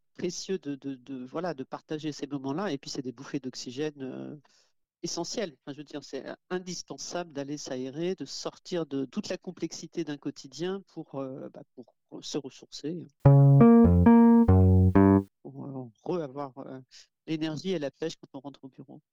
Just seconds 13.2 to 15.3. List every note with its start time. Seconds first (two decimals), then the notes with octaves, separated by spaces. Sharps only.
13.26 C#3
13.61 A#3
13.84 F2
14.06 A#3
14.48 F#2
14.95 G2